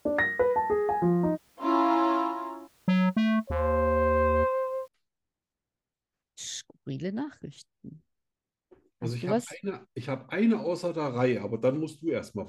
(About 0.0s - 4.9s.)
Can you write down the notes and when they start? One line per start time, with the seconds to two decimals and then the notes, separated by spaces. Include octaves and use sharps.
0.05 D4
0.18 A#6
0.39 B4
0.56 A5
0.70 G#4
0.89 G#5
1.02 F3
1.23 D#4
1.60 C#4 E4 F4 A#5
2.88 F#3
3.17 A3
3.50 D#2 C5